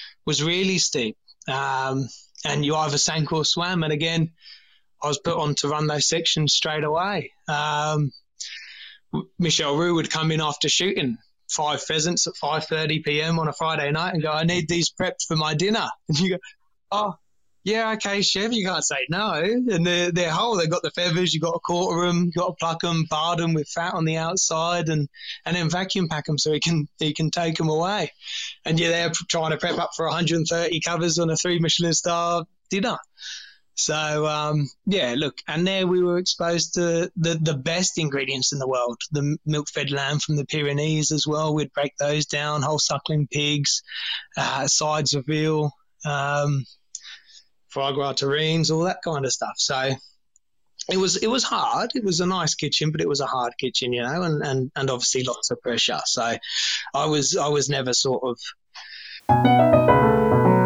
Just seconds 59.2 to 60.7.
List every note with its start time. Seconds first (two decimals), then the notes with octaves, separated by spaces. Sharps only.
59.29 B2 G#5
59.44 B3 F#5
59.59 D#4 E5
59.72 B2 D#5
59.88 C#2 B4
60.02 A3
60.17 A3
60.31 B2
60.45 F#3